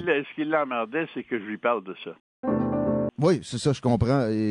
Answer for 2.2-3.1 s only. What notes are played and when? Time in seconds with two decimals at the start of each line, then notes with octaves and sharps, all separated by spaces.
2.43 C4
2.47 A3 D4
2.50 E2 C3
2.59 C4
2.72 D4
2.86 C3 A3